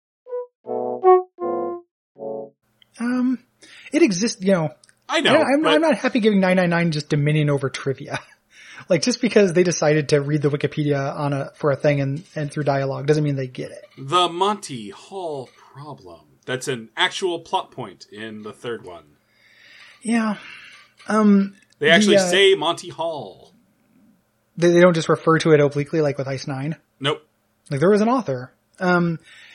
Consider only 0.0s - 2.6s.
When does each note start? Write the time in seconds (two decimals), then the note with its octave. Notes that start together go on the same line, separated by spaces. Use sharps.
0.28 B4
0.65 B2 A3 A4
1.03 F#4
1.41 A2 F3 B3 F4
2.16 C#3 F#3 A3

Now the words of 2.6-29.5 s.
Um, it exists, you know, I know. I, am but I'm not happy giving 999 just dominion over trivia. like just because they decided to read the Wikipedia on a, for a thing and, and through dialogue doesn't mean they get it. the Monty Hall problem. That's an actual plot point in the third one. Yeah. Um, They actually uh, say Monty Hall. They, don't just refer to it obliquely like with Ice 9. Nope. Like there was an author. Um,